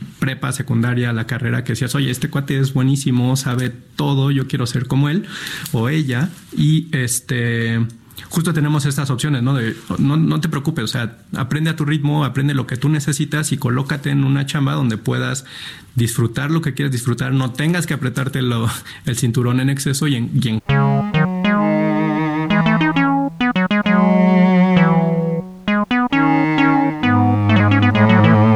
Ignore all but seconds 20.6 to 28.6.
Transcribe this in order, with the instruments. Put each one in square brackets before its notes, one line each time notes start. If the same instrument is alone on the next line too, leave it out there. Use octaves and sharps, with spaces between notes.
[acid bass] C#3 [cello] G#3
[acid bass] D#3 [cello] F#3
[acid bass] G#3
[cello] D#3
[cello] E3 [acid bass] G#3
[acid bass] A3
D#4
C#4
B3
F#3
G#3
[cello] F#3 [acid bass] G#3
[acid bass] E3
G#3
B3
[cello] D#3 [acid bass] C#4
[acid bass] C#4
[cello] G#2 [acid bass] B3
[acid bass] A3
F#3
G#3
C#4
B3
[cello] A2 [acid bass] G#3
[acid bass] F#3
E3